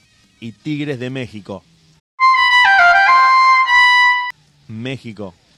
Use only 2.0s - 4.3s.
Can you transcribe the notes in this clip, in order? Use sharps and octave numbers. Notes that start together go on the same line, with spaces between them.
C6
B5
B5
G5
F5
G5
C6
B5